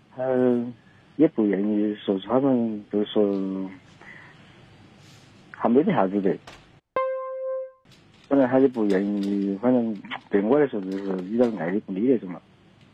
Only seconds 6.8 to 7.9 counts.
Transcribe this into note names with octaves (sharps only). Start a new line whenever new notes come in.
C5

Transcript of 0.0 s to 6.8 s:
他也不愿意说出他们，就说还没得啥子的。